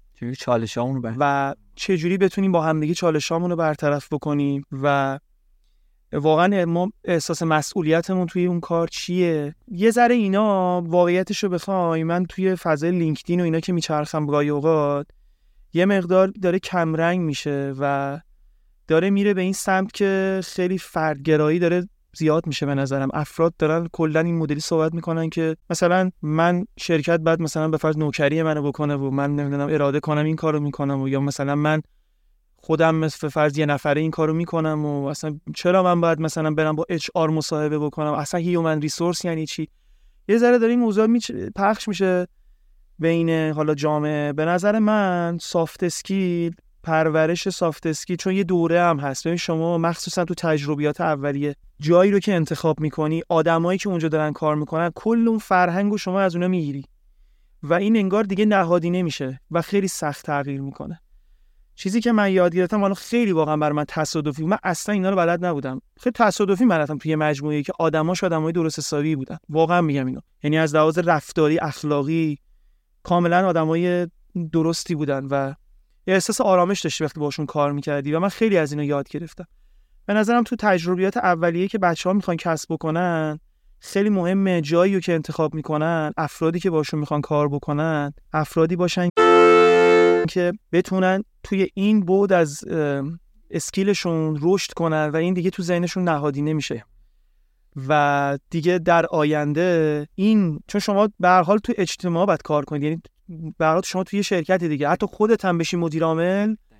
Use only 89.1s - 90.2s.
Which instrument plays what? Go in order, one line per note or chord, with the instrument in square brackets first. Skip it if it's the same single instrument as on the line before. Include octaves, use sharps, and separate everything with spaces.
[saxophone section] F2 F3 A4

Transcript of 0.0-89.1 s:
چجوری چالشامون رو و چجوری بتونیم با همدیگه چالشامون رو برطرف بکنیم و واقعا ما احساس مسئولیتمون توی اون کار چیه؟ یه ذره اینا واقعیتش رو بخوای من توی فضای لینکدین و اینا که میچرخم گاهی اوقات یه مقدار داره کمرنگ میشه و داره میره به این سمت که خیلی فردگرایی داره زیاد میشه به نظرم. افراد دارن کلا این مدلی صحبت می‌کنن که مثلا من شرکت بعد مثلا به فرض نوکری منو بکنه و من نمی‌دونم اراده کنم این کارو می‌کنم و یا مثلا من خودم مثل فرض یه نفره این کارو می‌کنم و اصلا چرا من باید مثلا برم با HR مصاحبه بکنم؟ اصلا human resource یعنی چی؟ یه ذره داره این موضوع پخش میشه. بین حالا جامعه به نظر من soft skill پرورش soft skill چون یه دوره هم هست. ببین شما مخصوصا تو تجربیات اولیه جایی رو که انتخاب می‌کنی آدمایی که اونجا دارن کار می‌کنن کل اون فرهنگ رو شما از اونا می‌گیری. و این انگار دیگه نهادی نمیشه و خیلی سخت تغییر می‌کنه. چیزی که من یاد گرفتم حالا خیلی واقعا بر من تصادفی من اصلا اینا رو بلد نبودم. خیلی تصادفی من رفتم توی مجموعه که آدماش آدمای درست حسابی بودن. واقعا میگم اینو. یعنی از لحاظ رفتاری اخلاقی کاملا آدمای درستی بودن و یه احساس آرامش داشتی وقتی باشون کار می‌کردی و من خیلی از اینو یاد گرفتم. به نظرم تو تجربیات اولیه که بچه ها می‌خوان کسب بکنن خیلی مهمه جایی رو که انتخاب می‌کنن افرادی که باشون می‌خوان کار بکنن افرادی باشن